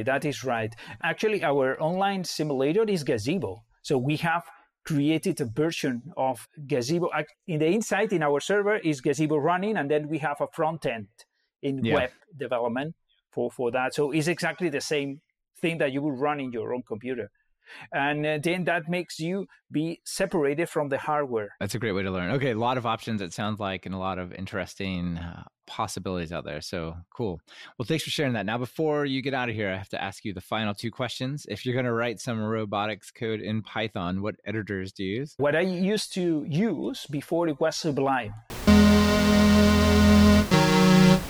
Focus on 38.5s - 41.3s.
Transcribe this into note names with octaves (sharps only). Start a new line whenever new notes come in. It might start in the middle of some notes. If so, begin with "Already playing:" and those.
E2 G#3
D#3 F#3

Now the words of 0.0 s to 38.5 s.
That is right. Actually, our online simulator is Gazebo. So we have created a version of Gazebo. In the inside in our server is Gazebo running, and then we have a front end in yeah. web development for, for that. So it's exactly the same thing that you would run in your own computer. And uh, then that makes you be separated from the hardware. That's a great way to learn. Okay, a lot of options, it sounds like, and a lot of interesting uh, possibilities out there. So cool. Well, thanks for sharing that. Now, before you get out of here, I have to ask you the final two questions. If you're going to write some robotics code in Python, what editors do you use? What I used to use before it was Sublime.